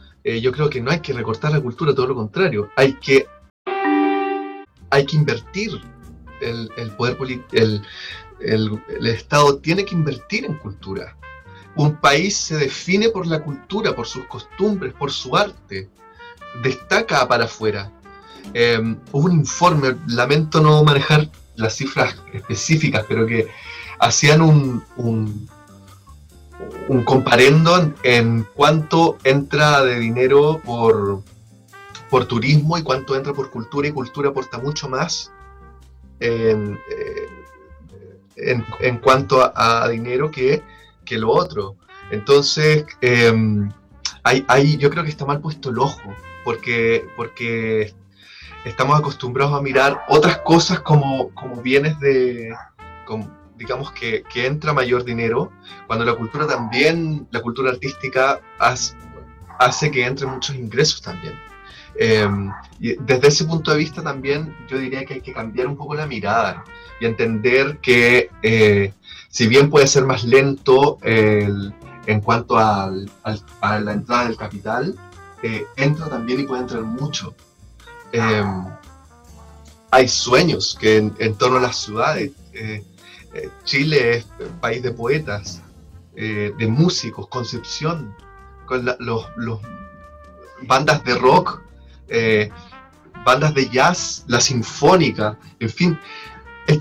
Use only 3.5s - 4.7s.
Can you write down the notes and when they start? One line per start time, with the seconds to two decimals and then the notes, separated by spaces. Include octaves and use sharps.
3.66 F#4 G4
3.84 D4
4.03 F#4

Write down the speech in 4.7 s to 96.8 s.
hay que invertir. El, poder el, el, Estado tiene que invertir en cultura. Un país se define por la cultura, por sus costumbres, por su arte. Destaca para afuera. Eh, hubo un informe, lamento no manejar las cifras específicas, pero que hacían un, un comparendo en, cuánto entra de dinero por, por turismo y cuánto entra por cultura y cultura aporta mucho más en, eh, cuanto a, dinero que, que, lo otro. Entonces, eh, ahí, yo creo que está mal puesto el ojo, porque, porque estamos acostumbrados a mirar otras cosas como, como bienes de digamos que, que, entra mayor dinero, cuando la cultura también, la cultura artística hace, que entre muchos ingresos también. Em, desde ese punto de vista también yo diría que hay que cambiar un poco la mirada y entender que eh, si bien puede ser más lento en cuanto a la entrada del capital, eh, entra también y puede entrar mucho. Em, hay sueños que en, torno a las ciudades. Eh, Chile es país de poetas, de músicos, Concepción, con los, bandas de rock, bandas de jazz, la sinfónica, en fin,